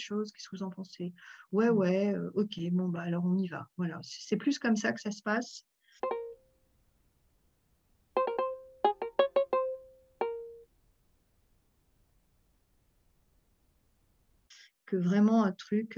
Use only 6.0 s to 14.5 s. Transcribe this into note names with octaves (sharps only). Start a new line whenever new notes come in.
C5
A#4
C5
A#4
C5
G#4
A#4
C#5
C#5
C5
A#4